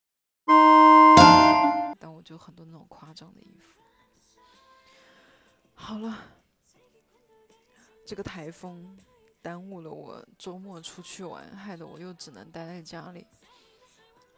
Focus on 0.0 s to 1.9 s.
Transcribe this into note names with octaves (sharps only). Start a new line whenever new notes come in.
D#4 C6
D4 F5